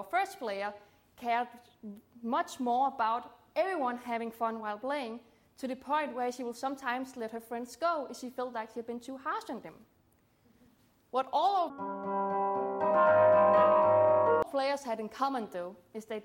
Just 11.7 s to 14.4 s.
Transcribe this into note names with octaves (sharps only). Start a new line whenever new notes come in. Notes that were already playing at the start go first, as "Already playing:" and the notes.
Already playing: C#4
G3
G3
G3
C3
G3 D#4
F4
G#2 D#4
G3
G3 C#5 D#5
G#2
G#2
A#4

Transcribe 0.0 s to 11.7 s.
first player cared much more about everyone having fun while playing to the point where she will sometimes let her friends go if she felt like she had been too harsh on them. What all